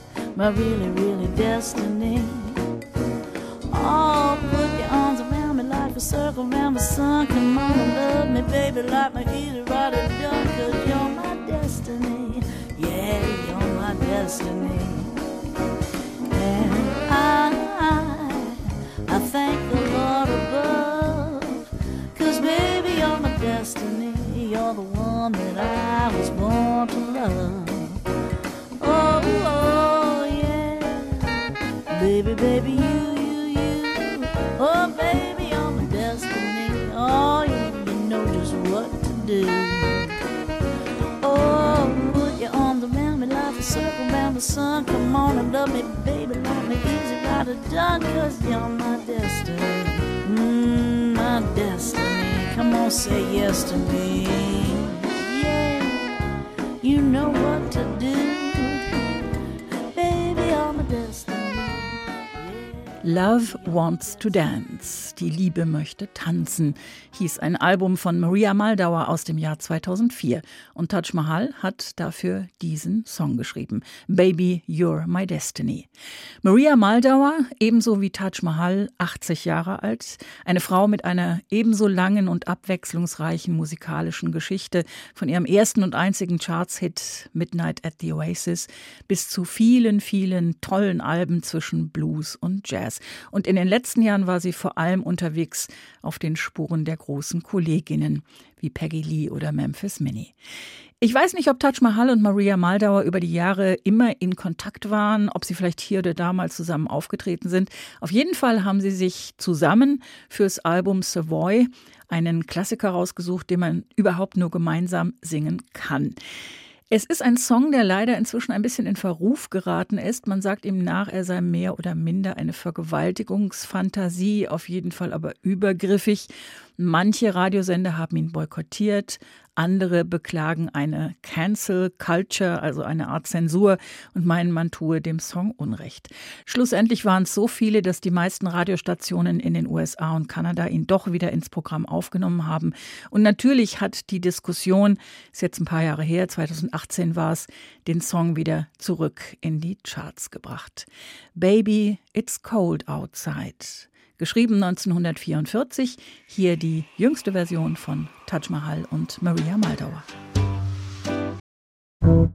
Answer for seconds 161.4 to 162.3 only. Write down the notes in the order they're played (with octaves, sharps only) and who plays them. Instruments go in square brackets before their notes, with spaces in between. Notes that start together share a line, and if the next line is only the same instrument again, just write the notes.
[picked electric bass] G#1 F#2 C3 [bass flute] E3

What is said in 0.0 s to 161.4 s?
my really, really destiny. Oh, put your arms around me like a circle around the sun. Come on and love me, baby, like my rider done. Cause you're my destiny, yeah, you're my destiny. And I, I, I thank the Lord above. Cause baby, you're my destiny. You're the one that I was born to love. Oh, oh. Baby, baby, you, you, you. Oh, baby, you're my destiny. Oh, you, you know just what to do. Oh, put your arms around me like a circle around the sun. Come on and love me, baby, like me easy rider done. Cause you're my destiny. Mm, my destiny. Come on, say yes to me. Yeah, you know what to do. Love Wants to Dance. Die Liebe möchte tanzen, hieß ein Album von Maria Maldauer aus dem Jahr 2004. Und Taj Mahal hat dafür diesen Song geschrieben. Baby, You're My Destiny. Maria Maldauer, ebenso wie Taj Mahal, 80 Jahre alt. Eine Frau mit einer ebenso langen und abwechslungsreichen musikalischen Geschichte. Von ihrem ersten und einzigen Charts-Hit Midnight at the Oasis bis zu vielen, vielen tollen Alben zwischen Blues und Jazz. Und in den letzten Jahren war sie vor allem unterwegs auf den Spuren der großen Kolleginnen wie Peggy Lee oder Memphis Minnie. Ich weiß nicht, ob Taj Mahal und Maria Maldauer über die Jahre immer in Kontakt waren, ob sie vielleicht hier oder da mal zusammen aufgetreten sind. Auf jeden Fall haben sie sich zusammen fürs Album Savoy einen Klassiker rausgesucht, den man überhaupt nur gemeinsam singen kann. Es ist ein Song, der leider inzwischen ein bisschen in Verruf geraten ist. Man sagt ihm nach, er sei mehr oder minder eine Vergewaltigungsfantasie, auf jeden Fall aber übergriffig. Manche Radiosender haben ihn boykottiert, andere beklagen eine Cancel Culture, also eine Art Zensur und meinen, man tue dem Song Unrecht. Schlussendlich waren es so viele, dass die meisten Radiostationen in den USA und Kanada ihn doch wieder ins Programm aufgenommen haben. Und natürlich hat die Diskussion, ist jetzt ein paar Jahre her, 2018 war es, den Song wieder zurück in die Charts gebracht. Baby, it's cold outside. Geschrieben 1944, hier die jüngste Version von Taj Mahal und Maria Maldauer.